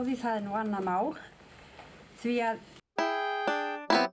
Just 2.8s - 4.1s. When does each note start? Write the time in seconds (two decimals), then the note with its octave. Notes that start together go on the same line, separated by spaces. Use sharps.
2.98 E4 G#4 G5
3.47 D4
3.90 F#3 B3 C4 E4 G4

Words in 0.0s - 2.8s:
á því það er nú annað mál því að